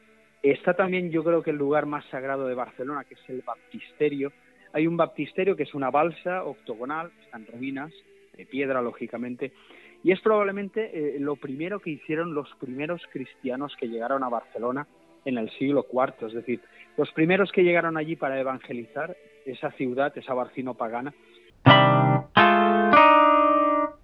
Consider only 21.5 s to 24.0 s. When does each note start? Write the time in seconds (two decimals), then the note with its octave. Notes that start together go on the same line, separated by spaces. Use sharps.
21.66 C3 D#3 G3 D4 E5 B5
22.37 G#3 A3 F4 A4
22.93 D4 D#4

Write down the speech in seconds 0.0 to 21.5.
Está también, yo creo que el lugar más sagrado de Barcelona, que es el baptisterio. Hay un baptisterio que es una balsa octogonal, está en ruinas, de piedra, lógicamente, y es probablemente eh, lo primero que hicieron los primeros cristianos que llegaron a Barcelona en el siglo IV, es decir, los primeros que llegaron allí para evangelizar esa ciudad, esa barcino pagana,